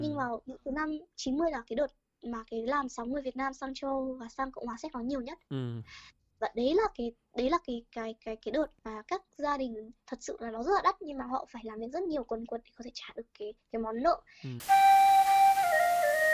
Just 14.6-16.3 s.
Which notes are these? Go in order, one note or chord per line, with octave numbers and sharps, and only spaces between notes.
G5
G5
G5
F5
D#5
F5
D5
D#5